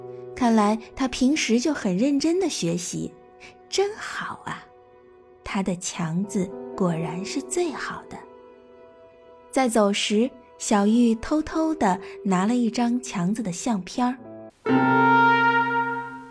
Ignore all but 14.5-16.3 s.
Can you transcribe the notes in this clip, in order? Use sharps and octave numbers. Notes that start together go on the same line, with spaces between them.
C3 A4 A#4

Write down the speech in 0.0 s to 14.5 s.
看来他平时就很认真的学习，真好啊！他的强子果然是最好的。在走时，小玉偷偷的拿了一张强子的相片儿，